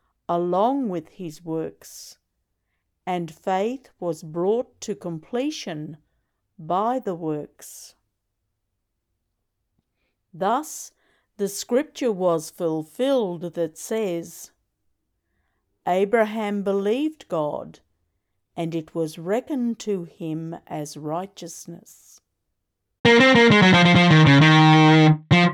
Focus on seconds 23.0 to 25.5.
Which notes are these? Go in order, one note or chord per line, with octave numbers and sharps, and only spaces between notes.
A#3
C4
A#3
G#3
F#3
F3
F3
F3
D#3
C#3
D#3
F3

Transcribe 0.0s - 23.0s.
along with his works, and faith was brought to completion by the works. Thus, the scripture was fulfilled that says, Abraham believed God and it was reckoned to him as righteousness.